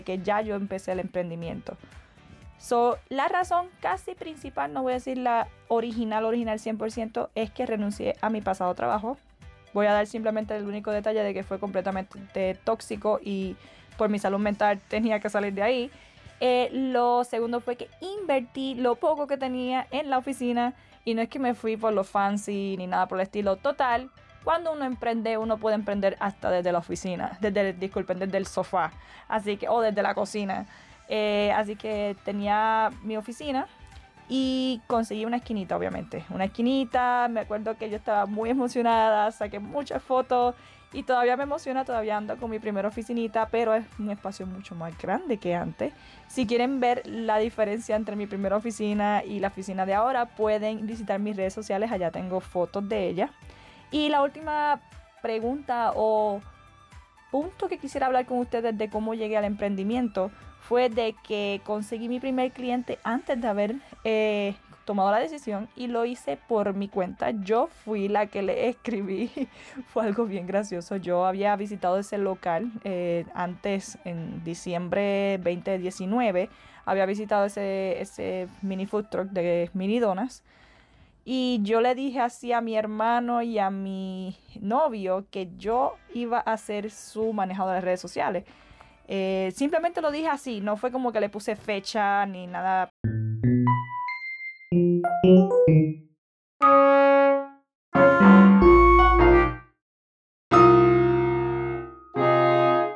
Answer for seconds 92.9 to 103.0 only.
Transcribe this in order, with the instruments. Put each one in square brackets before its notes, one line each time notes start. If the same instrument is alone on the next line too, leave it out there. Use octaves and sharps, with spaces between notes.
[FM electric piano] A2
B2
B5
C7
F3
F5
F#3
G4
B4
D#3
[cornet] C#4 [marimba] D#6
[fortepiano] F2 C#3 C#5 [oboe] F4
[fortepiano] F#2 A2 B4 [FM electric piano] G3
[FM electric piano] A1 F4 [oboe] C#6
[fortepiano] F#5
B1 D#4 F5
[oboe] G4
[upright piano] C2 F4 D#6
[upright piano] C3 [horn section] D#4 F4 G#4